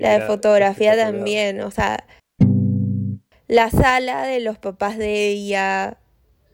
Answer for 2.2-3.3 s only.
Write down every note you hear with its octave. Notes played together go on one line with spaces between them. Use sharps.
G#2 C3 G3 B3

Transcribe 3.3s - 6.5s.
la sala de los papás de ella,